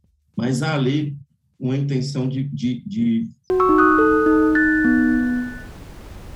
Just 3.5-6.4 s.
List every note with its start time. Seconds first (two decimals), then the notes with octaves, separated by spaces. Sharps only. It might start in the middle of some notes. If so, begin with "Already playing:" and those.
Already playing: F#4
3.60 C#6 E6
3.69 D#4
3.78 D#6 F#6
3.98 A4
4.26 D#4
4.55 D#4 F#6 A6
4.85 B3